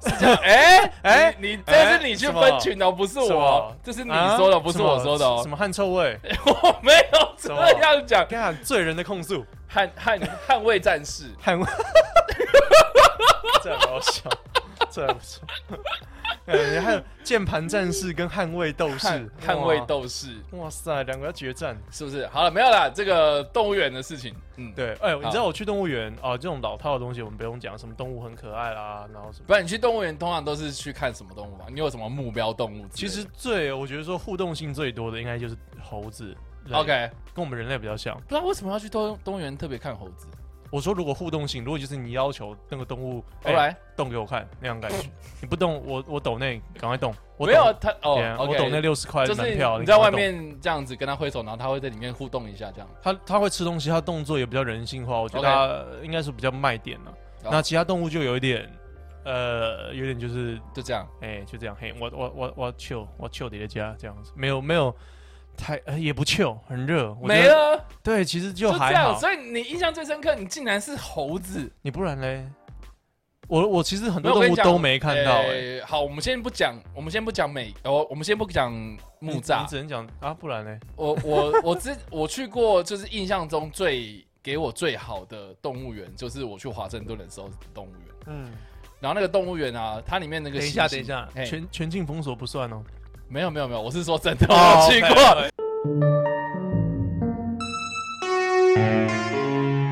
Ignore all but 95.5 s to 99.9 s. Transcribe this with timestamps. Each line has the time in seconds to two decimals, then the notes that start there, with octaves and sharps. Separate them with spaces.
95.59 A4
95.85 D3
96.02 D5
96.26 A#5
96.54 F#3
96.72 A1
97.00 F#2
97.22 A#3
97.60 E6
98.22 F#4
98.75 A2
99.08 F4
99.33 C#3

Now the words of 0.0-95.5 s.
哎哎 哎，你你这是你去分群的哦，不是我么，这是你说的，啊不是我说的哦什。么汗臭味？我没有这样讲，看罪人的控诉，捍捍捍卫战士，捍卫，这还好笑，这还不错。呃， 还有键盘战士跟捍卫斗士捍， 捍卫斗士，哇塞，两个要决战。是不是？好了，没有啦，这个动物园的事情，嗯，。对，哎、你知道我去动物园啊，这种老套的东西我们不用讲，什么动物很可爱啦，然后什么。不然你去动物园通常都是去看什么动物啊？你有什么目标动物？其实最我觉得说互动性最多的应该就是猴子。OK，跟我们人类比较像。不知道为什么要去动动物园特别看猴子。我说如果互动性，如果就是你要求那个动物，过来。动给我看那样感觉，你不动我我抖那赶快动，我没有他哦我抖那六十块就是门票，你在外面这样子跟他挥手，然后他会在里面互动一下，这样。他他会吃东西，他动作也比较人性化，我觉得他应该是比较卖点了。哦。那其他动物就有一点，呃，有点就是就这样。哎、就这样，嘿，我我我我 chill，我 chill 在家这样子，没有没有 太、呃、也不 chill，很热，没得，了，对，其实就。还好，所以你印象最深刻，你竟然是猴子。你不然嘞，我我其实很多动物都没看到、哎、欸好，我们先不讲，我们先不讲美，哦，我们先不讲木你栅你。只能讲啊，不然嘞，我我我之我去过，就是印象中最给我最好的动物园，就是我去华盛顿的时候的动物园。嗯，然后那个动物园啊，它里面那个等一下，等一下，全全境封锁不算哦。没有没有没有，我是说真的，我有去过。